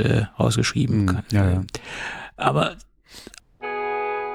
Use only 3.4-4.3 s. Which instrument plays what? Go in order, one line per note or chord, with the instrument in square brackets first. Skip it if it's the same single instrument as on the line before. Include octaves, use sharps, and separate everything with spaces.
[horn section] B2 B3 G#4